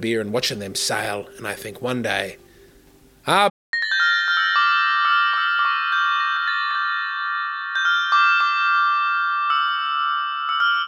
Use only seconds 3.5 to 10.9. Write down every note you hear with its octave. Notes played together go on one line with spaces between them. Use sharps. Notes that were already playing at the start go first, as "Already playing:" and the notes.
A#6
A6
G6
F6
F6
E6
D6
E6
F6
D6
E6
D6
C#6
G6
A#6
G6
A6
A6
G6
G6
F6
D6
D6
E6
E6
F6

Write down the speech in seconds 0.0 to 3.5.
beer and watching them sail. And I think one day I'll